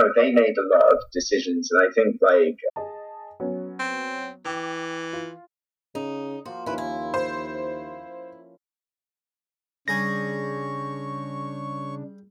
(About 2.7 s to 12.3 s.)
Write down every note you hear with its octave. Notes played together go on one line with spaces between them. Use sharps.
G#4 D#5 A5
F#3 B3 C#4
C4
E3 G5 D6
F4
C#3 D#4
F3 A#3 F#4 C5
D#2 F3 C#4 E4 B4
E4 F4 A#4 B4
C5
C#3 G3 D4 G#4 C#5 G#5 C#6 A#6